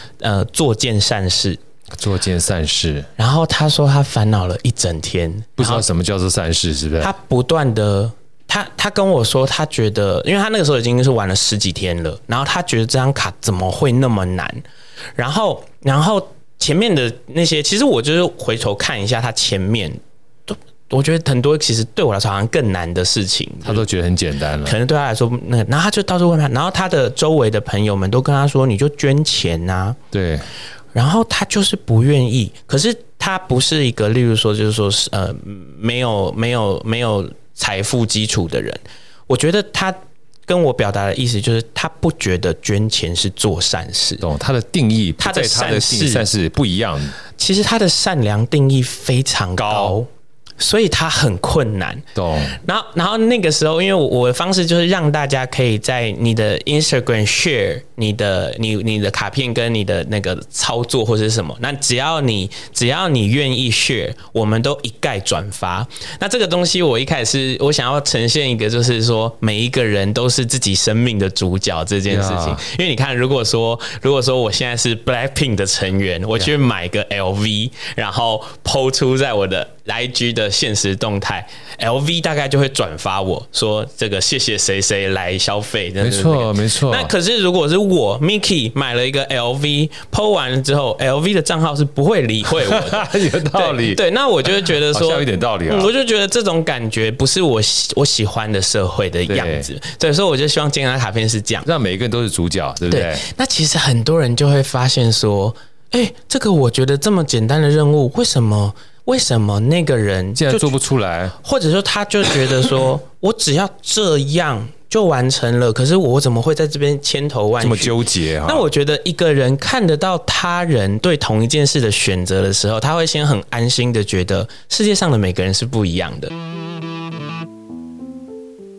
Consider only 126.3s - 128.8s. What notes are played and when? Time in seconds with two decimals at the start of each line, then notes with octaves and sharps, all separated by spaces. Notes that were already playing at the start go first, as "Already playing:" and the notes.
Already playing: E3 E4
126.52 G3
126.82 E3 E4
127.11 A2 E3
127.20 D3
127.29 E3
127.40 E4
127.69 E2
127.99 C4
128.28 A4
128.58 G3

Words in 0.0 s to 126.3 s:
呃做件善事。做件善事，然后他说他烦恼了一整天，不知道什么叫做善事，是不是？他不断的，他他跟我说，他觉得，因为他那个时候已经是玩了十几天了，然后他觉得这张卡怎么会那么难？然后，然后前面的那些，其实我就是回头看一下他前面，都我觉得很多其实对我来说好像更难的事情，他都觉得很简单了。可能对他来说，那然后他就到处问他，然后他的周围的朋友们都跟他说，你就捐钱呐、啊，对。然后他就是不愿意，可是他不是一个，例如说，就是说是呃，没有没有没有财富基础的人。我觉得他跟我表达的意思就是，他不觉得捐钱是做善事。懂他的定义，他的善事善事不一样。其实他的善良定义非常高，高所以它很困难。懂。然后，然后那个时候，因为我我的方式就是让大家可以在你的 Instagram share 你的你你的卡片跟你的那个操作或者是什么，那只要你只要你愿意 share，我们都一概转发。那这个东西我一开始是我想要呈现一个，就是说每一个人都是自己生命的主角这件事情。因为你看，如果说如果说我现在是 Blackpink 的成员，我去买个 LV，然后 po 出在我的 IG 的现实动态，LV 大概就会转发我说这个谢谢谁谁来消费。没错，没错。那可是如果是我 Mickey 买了一个 LV，po 完了之后，LV 的账号是不会理会我的。有道理。对，那我就会觉得说，有点道理啊。我就觉得这种感觉不是我喜我喜欢的社会的样子。对，所以我就希望健康卡片是这样，让每一个人都是主角，对不对？对。那其实很多人就会发现说，哎，这个我觉得这么简单的任务，为什么？为什么那个人竟然做不出来？或者说，他就觉得说， 我只要这样。就完成了，可是我怎么会在这边千头万绪？这么纠结啊？那我觉得一个人看得到他人对同一件事的选择的时候，他会先很安心的觉得世界上的每个人是不一样的。